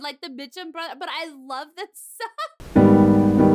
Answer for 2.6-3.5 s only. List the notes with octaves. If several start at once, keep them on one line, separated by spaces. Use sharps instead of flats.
G#2 D#3 G3 B3
D#3 G3 B3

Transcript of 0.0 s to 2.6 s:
Like the Mitchum brother, but I love them so